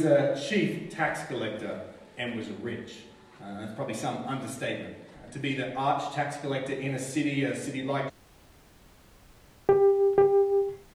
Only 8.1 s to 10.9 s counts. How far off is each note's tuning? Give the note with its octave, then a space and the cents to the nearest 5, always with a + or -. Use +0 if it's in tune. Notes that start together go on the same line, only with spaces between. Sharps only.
G4 +15
G4 +20